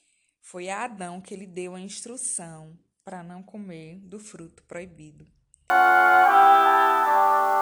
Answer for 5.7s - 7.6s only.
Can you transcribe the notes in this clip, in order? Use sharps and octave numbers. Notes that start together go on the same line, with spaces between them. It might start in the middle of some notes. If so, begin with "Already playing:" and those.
Already playing: A3 C#4 F4 F#5
B3 E4 G4 G5
A5
A3 D4 G4